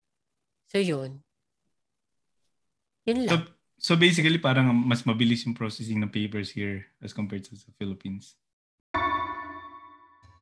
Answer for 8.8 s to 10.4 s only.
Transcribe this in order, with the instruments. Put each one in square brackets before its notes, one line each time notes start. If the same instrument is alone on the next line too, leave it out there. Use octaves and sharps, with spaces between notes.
[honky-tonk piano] B5 C#6 A6 C#7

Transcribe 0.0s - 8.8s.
So yun. Yun lang. So, so basically parang mas mabilis yung processing ng papers here as compared to the Philippines.